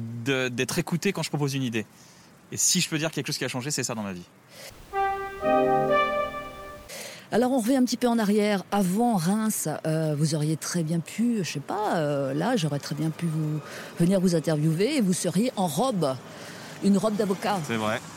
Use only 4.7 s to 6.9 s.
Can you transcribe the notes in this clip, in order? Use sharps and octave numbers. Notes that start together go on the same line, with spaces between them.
G4
D3 A3 C4 G4 D#5
D5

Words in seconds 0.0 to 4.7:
d'être écouté quand je propose une idée. Et si je peux dire quelque chose qui a changé, c'est ça dans ma vie.